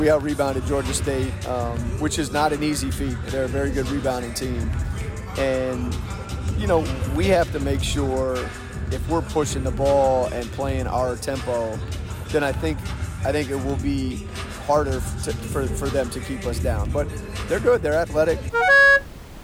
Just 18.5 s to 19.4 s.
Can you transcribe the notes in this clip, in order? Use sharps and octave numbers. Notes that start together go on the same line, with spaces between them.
A#4
F#5
C#5